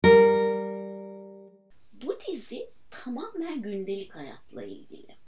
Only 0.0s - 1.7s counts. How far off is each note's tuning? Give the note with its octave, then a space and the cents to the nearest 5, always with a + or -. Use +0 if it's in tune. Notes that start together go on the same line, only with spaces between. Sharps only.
G3 +0 A#4 -10